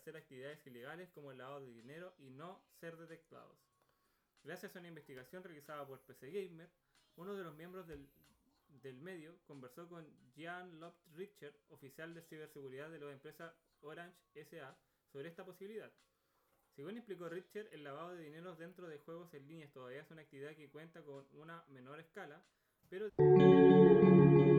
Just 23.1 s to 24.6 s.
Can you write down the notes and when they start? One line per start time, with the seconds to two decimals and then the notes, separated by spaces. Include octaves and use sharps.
23.19 D3 F#4 A4
23.36 F#3 C#4
23.52 D3
23.69 F#3 C#4
23.86 D3 F4 G#4
24.02 F#3 C#4
24.19 D3
24.36 F#3 C#4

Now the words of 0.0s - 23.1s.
hacer actividades ilegales como el lavado de dinero y no ser detectados. Gracias a una investigación realizada por PC Gamer, uno de los miembros del, del medio conversó con Jan Lopt Richard, oficial de ciberseguridad de la empresa Orange SA, sobre esta posibilidad. Según explicó Richard, el lavado de dinero dentro de juegos en línea todavía es una actividad que cuenta con una menor escala, pero